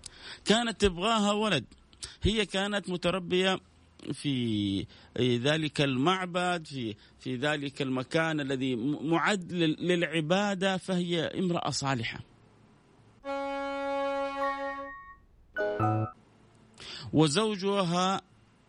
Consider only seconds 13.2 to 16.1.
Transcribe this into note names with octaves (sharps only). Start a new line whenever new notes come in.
C#4
C#6 A#6
G#2 B2 G#4 D#5 F#6
A2 F#5 D#6 E6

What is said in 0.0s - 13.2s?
كانت تبغاها ولد. هي كانت متربية في ذلك المعبد في في ذلك المكان الذي معد للعبادة فهي امرأة صالحة.